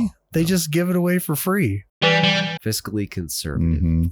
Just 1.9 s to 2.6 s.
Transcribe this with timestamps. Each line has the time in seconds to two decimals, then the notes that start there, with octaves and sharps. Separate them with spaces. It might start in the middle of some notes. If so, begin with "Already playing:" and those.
2.03 E3 G3
2.24 G3